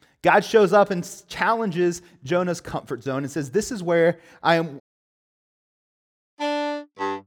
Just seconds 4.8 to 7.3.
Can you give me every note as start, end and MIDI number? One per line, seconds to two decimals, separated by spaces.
6.41 6.78 62
6.99 7.16 43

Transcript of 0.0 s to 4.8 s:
God shows up and challenges Jonah's comfort zone and says, This is where I am,